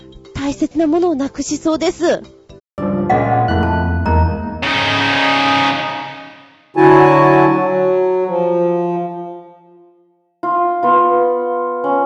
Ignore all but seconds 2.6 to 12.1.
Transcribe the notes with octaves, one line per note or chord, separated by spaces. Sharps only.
C#2 G2 F3 D5
A#2 C#3 G#3 A#3 D#5 F5 F#5
F2 A3 A#3 E4 F#6
A5
E2 G#3 A#3 D#4 A#5
C#3 D#4
D3 F#3 E4 F#4 G#5 A5
F#3
F3
F4
B3 F4
C#4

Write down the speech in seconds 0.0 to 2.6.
大切なものをなくしそうです。